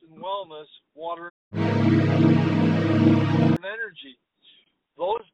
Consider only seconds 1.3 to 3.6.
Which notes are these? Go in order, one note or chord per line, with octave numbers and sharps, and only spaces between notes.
G#2 C#3 E3 A#3 D#4 E4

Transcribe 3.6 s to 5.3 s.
and energy. Those